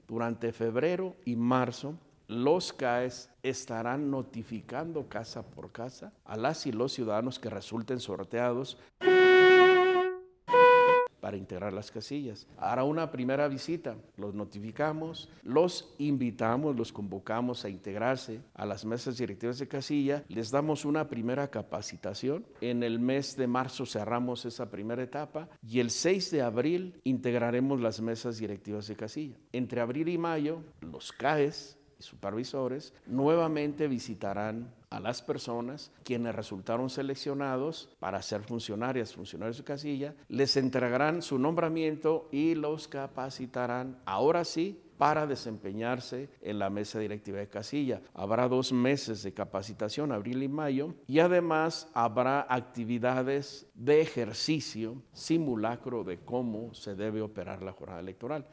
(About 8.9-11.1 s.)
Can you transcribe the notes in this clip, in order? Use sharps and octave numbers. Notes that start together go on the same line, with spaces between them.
F#4
B4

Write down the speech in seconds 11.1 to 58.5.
para integrar las casillas. Hará una primera visita, los notificamos, los invitamos, los convocamos a integrarse a las mesas directivas de casilla, les damos una primera capacitación. En el mes de marzo cerramos esa primera etapa y el 6 de abril integraremos las mesas directivas de casilla. Entre abril y mayo, los CAES supervisores nuevamente visitarán a las personas quienes resultaron seleccionados para ser funcionarias, funcionarios de casilla, les entregarán su nombramiento y los capacitarán, ahora sí, para desempeñarse en la mesa directiva de casilla. Habrá dos meses de capacitación, abril y mayo, y además habrá actividades de ejercicio, simulacro de cómo se debe operar la jornada electoral.